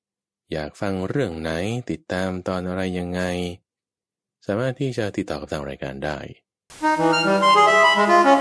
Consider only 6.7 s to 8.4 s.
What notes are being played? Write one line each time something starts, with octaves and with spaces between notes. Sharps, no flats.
D#4
E3
F6
G3
C6
G#4
E5
B5
G#3
F4
C#4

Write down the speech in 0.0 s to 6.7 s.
อยากฟังเรื่องไหนติดตามตอนอะไรยังไงสามารถที่จะติดต่อกับทางรายการได้